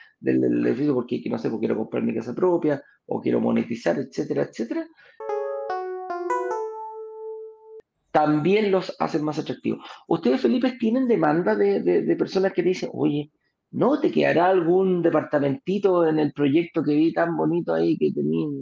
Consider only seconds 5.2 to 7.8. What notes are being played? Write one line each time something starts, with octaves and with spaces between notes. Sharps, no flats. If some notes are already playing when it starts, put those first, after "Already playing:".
Already playing: A4 C#5
G#4
F#4
F4
B4
A4